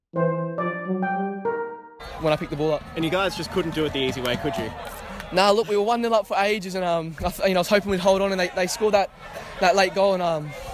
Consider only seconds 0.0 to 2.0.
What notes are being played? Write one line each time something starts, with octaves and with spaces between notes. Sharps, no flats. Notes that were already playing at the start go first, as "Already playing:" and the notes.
E3 C5
F3 D5
F#3
G5
G3
A#4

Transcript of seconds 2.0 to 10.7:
when I picked the ball up. And you guys just couldn't do it the easy way, could you? Nah, look, we were one 0 up for ages, and um, I, you know, I was hoping we'd hold on, and they, they scored that that late goal, and um,